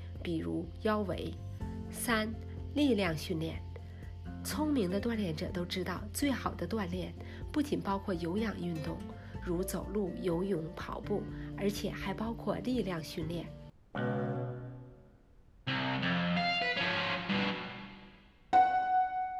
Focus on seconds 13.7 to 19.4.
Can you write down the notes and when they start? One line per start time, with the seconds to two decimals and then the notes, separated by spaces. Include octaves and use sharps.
13.95 C#2 B2
15.67 C2
16.02 F2
16.37 F5
16.62 B4
16.77 F3 C#4
17.30 G2 B2
18.53 F#5